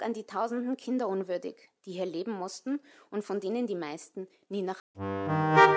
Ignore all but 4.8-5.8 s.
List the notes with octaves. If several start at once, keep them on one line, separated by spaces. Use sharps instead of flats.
G2
D#3
G4 A#4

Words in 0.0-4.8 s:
an die tausenden Kinder unwürdig, die hier leben mussten und von denen die meisten nie nach